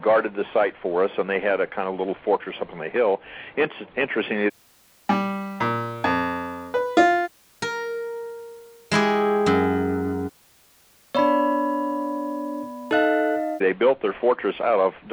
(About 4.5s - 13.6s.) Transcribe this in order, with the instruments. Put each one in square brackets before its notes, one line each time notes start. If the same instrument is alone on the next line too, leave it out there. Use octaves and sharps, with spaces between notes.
[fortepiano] G3
A#2
F2
B4
F4
[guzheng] A#4
G#3 E4 G4 G#4
F#2
[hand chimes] B3 D5 B5 [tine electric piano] D4 C#5
[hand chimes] D#4 D#5 F5 [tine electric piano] A4 F#6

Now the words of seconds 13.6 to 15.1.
they built their fortress out of